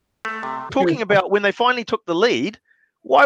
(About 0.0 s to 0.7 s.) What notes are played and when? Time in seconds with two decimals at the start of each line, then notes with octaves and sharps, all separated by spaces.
0.25 A3
0.43 C3